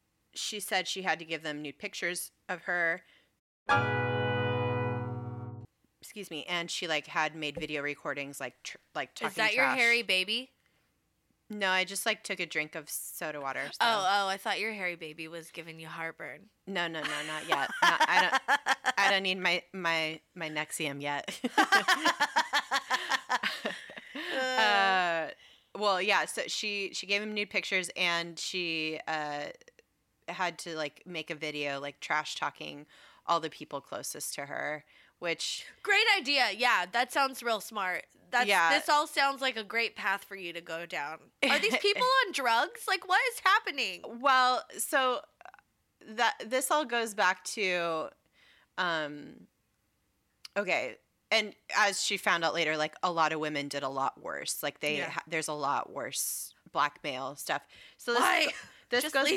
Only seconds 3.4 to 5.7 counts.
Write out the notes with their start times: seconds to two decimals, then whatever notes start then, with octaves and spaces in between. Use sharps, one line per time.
3.69 G#2 B2 G#3 B4 G#5 D6 F6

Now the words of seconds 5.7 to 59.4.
Excuse me, and she like had made video recordings, like tr- like talking Is that your hairy baby? No, I just like took a drink of soda water. So. Oh, oh, I thought your hairy baby was giving you heartburn. no, no, no, not yet. Not- I don't. I don't need my my my Nexium yet. uh, well, yeah. So she she gave him nude pictures, and she uh, had to like make a video, like trash talking all the people closest to her, which Great idea. Yeah, that sounds real smart. That's Yeah. this all sounds like a great path for you to go down. Are these people on drugs? Like what is happening? Well, so that this all goes back to um okay, and as she found out later like a lot of women did a lot worse. Like they Yeah. ha- there's a lot worse blackmail stuff. So this Why? this Just goes leave.